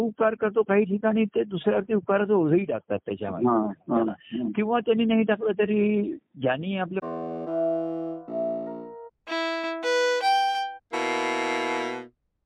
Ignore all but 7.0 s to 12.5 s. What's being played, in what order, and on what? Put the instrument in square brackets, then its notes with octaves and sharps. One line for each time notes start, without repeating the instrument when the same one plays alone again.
[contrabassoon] E2 [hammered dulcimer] F#4 C5 D5
[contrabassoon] E3 [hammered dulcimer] E4 B4 F5
[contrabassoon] A#1 [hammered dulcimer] E5
[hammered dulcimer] A#4
[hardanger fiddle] E4
B4
G5
[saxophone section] B2 A#3 E4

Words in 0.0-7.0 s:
उपकार करतो काही ठिकाणी ते दुसऱ्यावरती उपकाराचं ओझही टाकतात त्याच्यामध्ये हा, हा. किंवा त्यांनी नाही टाकलं तरी ज्यांनी आपली